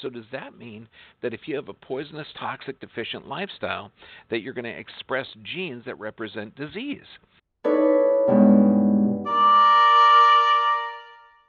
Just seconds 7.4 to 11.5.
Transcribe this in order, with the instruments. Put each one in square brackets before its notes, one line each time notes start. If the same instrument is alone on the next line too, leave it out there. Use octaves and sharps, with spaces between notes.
[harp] D#4 E4 A4 B4 C#5 D5
G2 B2 G#3
[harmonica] A#4 D5